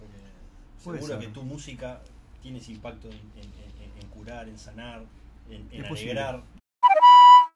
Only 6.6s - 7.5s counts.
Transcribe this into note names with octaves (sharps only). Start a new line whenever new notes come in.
B5
G5
D#5
B5